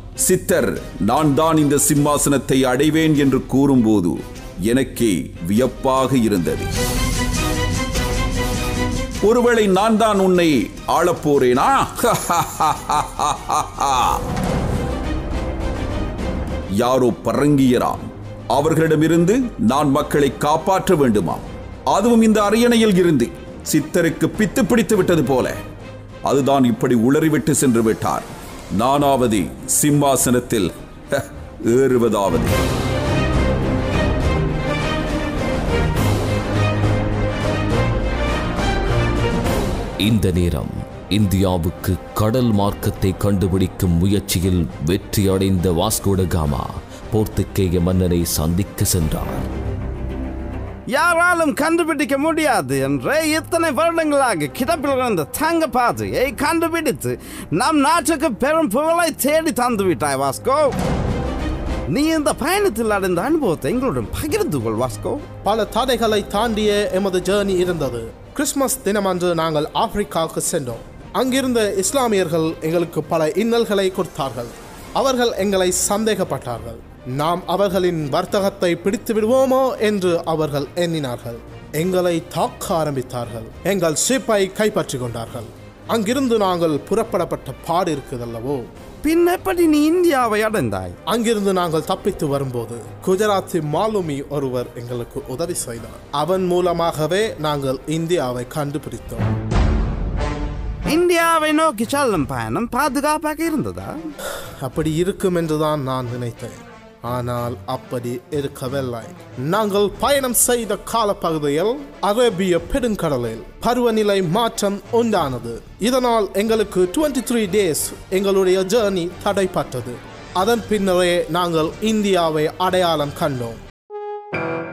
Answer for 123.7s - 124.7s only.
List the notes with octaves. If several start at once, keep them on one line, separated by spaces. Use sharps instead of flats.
G#4
G1 B2 E3 F6 D7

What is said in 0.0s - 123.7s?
சித்தர் நான் தான் இந்த சிம்மாசனத்தை அடைவேன் என்று கூறும்போது எனக்கே வியப்பாக இருந்தது. ஒருவேளை நான் தான் உன்னை ஆளப்போறேனா? யாரோ பரங்கியராம். அவர்களிடமிருந்து நான் மக்களை காப்பாற்ற வேண்டுமாம். அதுவும் இந்த அரியணையில் இருந்து. சித்தருக்கு பித்து பிடித்து விட்டது போல. அதுதான் இப்படி உளறிவிட்டு சென்று விட்டார். நானாவதி சிம்மாசனத்தில் ஏறுவதாவது. இந்த நேரம் இந்தியாவுக்கு கடல் மார்க்கத்தை கண்டுபிடிக்கும் முயற்சியில் வெற்றி அடைந்த வாஸ்கோட காமா போர்த்துக்கேய மன்னரை சந்திக்க சென்றார் யாராலும் கண்டுபிடிக்க முடியாது என்று இத்தனை வருடங்களாக கிடப்பில் இருந்த தங்க பாதையை கண்டுபிடித்து நம் நாட்டுக்கு பெரும் புகழை தேடி தந்து விட்டாய் வாஸ்கோ. நீ இந்த பயணத்தில் அடைந்த அனுபவத்தை எங்களுடன் பகிர்ந்து கொள் வாஸ்கோ. பல தடைகளை தாண்டிய எமது ஜேர்னி இருந்தது. கிறிஸ்மஸ் தினமன்று நாங்கள் ஆப்பிரிக்காவுக்கு சென்றோம். அங்கிருந்த இஸ்லாமியர்கள் எங்களுக்கு பல இன்னல்களை கொடுத்தார்கள். அவர்கள் எங்களை சந்தேகப்பட்டார்கள். நாம் அவர்களின் வர்த்தகத்தை பிடித்து விடுவோமோ என்று அவர்கள் எண்ணினார்கள். எங்களை தாக்க ஆரம்பித்தார்கள். எங்கள் ஷிப்பை கைப்பற்றிக் கொண்டார்கள் அங்கிருந்து நாங்கள் புறப்படப்பட்ட பாடு இருக்குதல்லவோ? பின் எப்படி நீ இந்தியாவை அடைந்தாய்? அங்கிருந்து நாங்கள் தப்பித்து வரும்போது குஜராத்தி மாலுமி ஒருவர் எங்களுக்கு உதவி செய்தார். அவன் மூலமாகவே நாங்கள் இந்தியாவை கண்டுபிடித்தோம். இந்தியாவை நோக்கி செல்லும் பயணம் பாதுகாப்பாக இருந்ததா? அப்படி இருக்கும் என்றுதான் நான் நினைத்தேன். ஆனால் அப்படி இருக்கவில்லை. நாங்கள் பயணம் செய்த காலப்பகுதியில் அரேபிய பெருங்கடலில் பருவநிலை மாற்றம் உண்டானது. இதனால் எங்களுக்கு 23 த்ரீ டேஸ் எங்களுடைய ஜேர்னி தடைப்பட்டது. அதன் பின்னரே நாங்கள் இந்தியாவை அடையாளம் கண்டோம்.